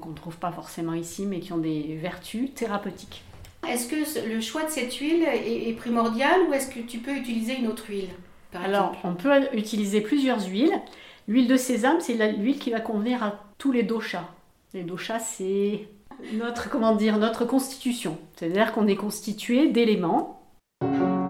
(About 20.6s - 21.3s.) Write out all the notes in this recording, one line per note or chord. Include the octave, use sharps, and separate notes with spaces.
C#2 F#4
F#3 F#4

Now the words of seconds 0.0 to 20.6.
on ne trouve pas forcément ici, mais qui ont des vertus thérapeutiques. Est-ce que le choix de cette huile est primordial ou est-ce que tu peux utiliser une autre huile Alors, on peut utiliser plusieurs huiles. L'huile de sésame, c'est l'huile qui va convenir à tous les doshas. Les doshas, c'est notre, comment dire, notre constitution. C'est-à-dire qu'on est constitué d'éléments